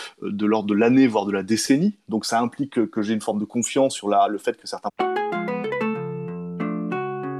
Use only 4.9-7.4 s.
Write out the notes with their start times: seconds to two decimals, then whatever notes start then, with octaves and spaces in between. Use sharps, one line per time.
4.99 A2 F#4 F#5
5.16 G#4 G#5
5.32 F3 G#3 F4 F5
5.48 B3 B4
5.64 C#2 A4
5.72 B4
5.81 A3 A4
5.95 C#3 F3
6.28 F2
6.60 F3 A3 D4
6.91 C#2 F#4
7.23 C#3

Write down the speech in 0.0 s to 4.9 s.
de l'ordre de l'année, voire de la décennie. Donc ça implique que, j'ai une forme de confiance sur la, le fait que certains